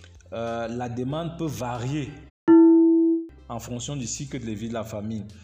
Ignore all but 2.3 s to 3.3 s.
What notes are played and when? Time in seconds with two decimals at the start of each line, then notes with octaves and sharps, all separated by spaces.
2.48 E4